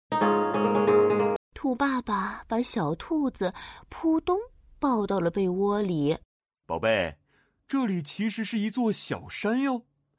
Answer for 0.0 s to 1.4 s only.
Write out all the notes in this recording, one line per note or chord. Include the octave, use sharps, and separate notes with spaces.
D#4
G#2 C#4 F4
G#2 C#4
A#3
G#3 C#4
G#2 G#3
G#3
A#3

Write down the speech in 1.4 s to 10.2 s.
兔爸爸把小兔子扑咚抱到了被窝里。“宝贝，这里其实是一座小山哟。”